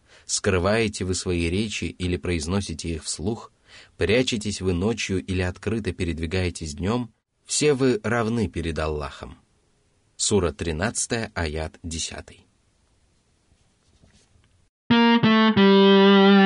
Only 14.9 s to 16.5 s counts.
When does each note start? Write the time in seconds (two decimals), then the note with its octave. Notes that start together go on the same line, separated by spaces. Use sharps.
14.91 A#3
15.24 A3
15.57 G3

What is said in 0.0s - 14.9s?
«Скрываете вы свои речи или произносите их вслух, прячетесь вы ночью или открыто передвигаетесь днем, все вы равны перед Аллахом». Сура 13, аят 10.